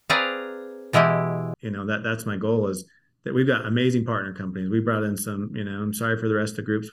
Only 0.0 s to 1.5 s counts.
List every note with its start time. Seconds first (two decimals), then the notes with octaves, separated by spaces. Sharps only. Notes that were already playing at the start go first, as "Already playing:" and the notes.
0.10 C4 G#4 B4 D5 F5 A#5
0.93 B2 E3 G#3 E4 G4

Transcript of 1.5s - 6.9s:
You know that that's my goal is that we've got amazing partner companies. We brought in some. You know, I'm sorry for the rest of the groups.